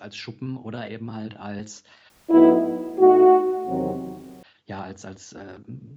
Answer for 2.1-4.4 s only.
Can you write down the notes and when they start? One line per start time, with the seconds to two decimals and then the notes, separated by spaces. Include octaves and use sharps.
2.30 A2 F#3 B3 D#4 E4
2.99 B2 A3 D#4 F#4
3.67 E2 C3 D#3 F#3 C4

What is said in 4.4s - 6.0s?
ja, als, als äh,